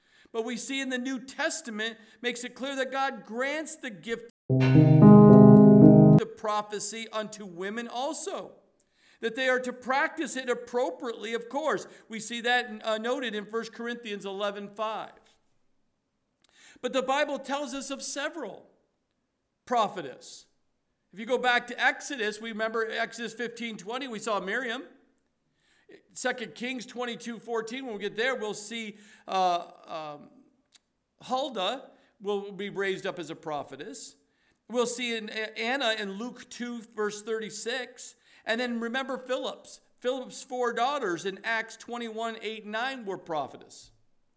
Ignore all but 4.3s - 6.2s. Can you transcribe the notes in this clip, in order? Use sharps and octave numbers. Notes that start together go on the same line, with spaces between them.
C3
D#3
G#3
C3
C3
D#3